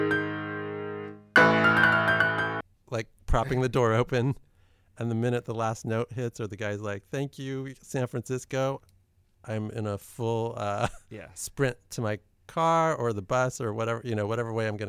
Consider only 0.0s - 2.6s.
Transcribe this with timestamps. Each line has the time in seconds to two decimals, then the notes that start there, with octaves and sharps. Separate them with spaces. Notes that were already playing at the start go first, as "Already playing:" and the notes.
Already playing: G#2 D#3 G#3
0.11 G6
1.36 A1 A2 E3 F#6
1.64 F6
1.77 G6
1.84 F#6
1.92 F6
2.08 G6
2.20 F#6
2.38 G6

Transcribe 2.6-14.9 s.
like propping the door open. And the minute the last note hits, or the guy's like, "Thank you, San Francisco," I'm in a full uh, yeah. sprint to my car or the bus or whatever you know, whatever way I'm going